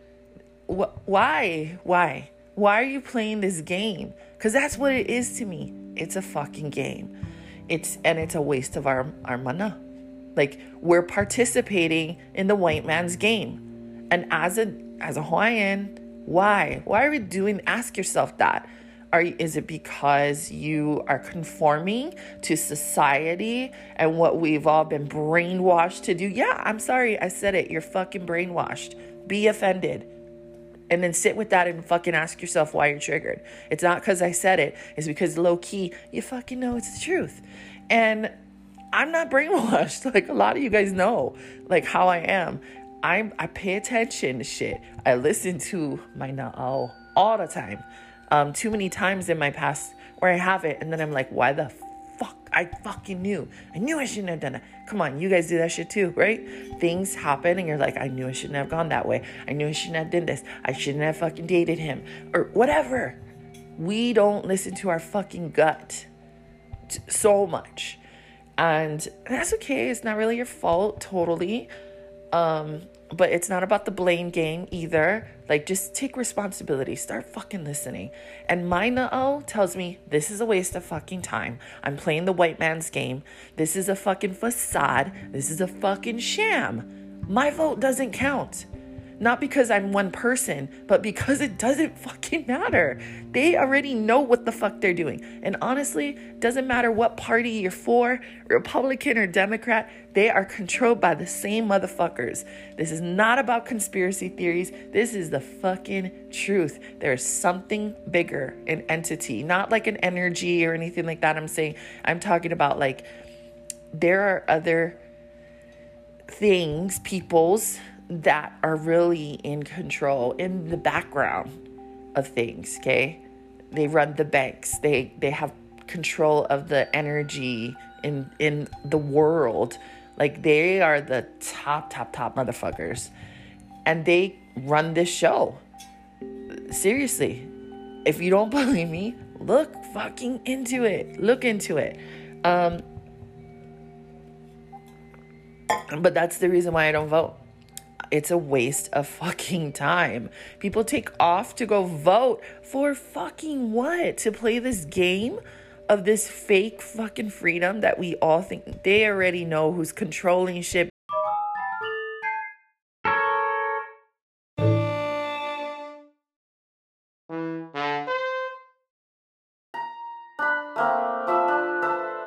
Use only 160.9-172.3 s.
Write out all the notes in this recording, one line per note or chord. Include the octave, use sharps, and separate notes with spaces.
D#5 B5 D6
G#5 D#6 E6
G5 B5 A6
A5 F6
A4 D#6 A6 F7 F#7
A5 G6 G#6 C7 D#7
A4 A#4 C#5
A1 A2 D4
E3
D3
C5
A#5
D4 B5
A3 A#3 C4
F3 E5 B5 E6
D4
A4 B4 C5 E5